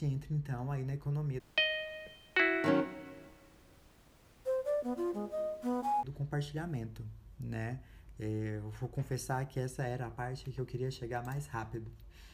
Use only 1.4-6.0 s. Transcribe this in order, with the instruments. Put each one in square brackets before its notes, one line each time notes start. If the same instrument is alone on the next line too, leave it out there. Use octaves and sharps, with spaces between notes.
[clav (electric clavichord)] D#5
E4 F#4
[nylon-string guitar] D#3 F#3 C#4
[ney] C5
D5
B3
F4
G#3
D#5
B3
G#5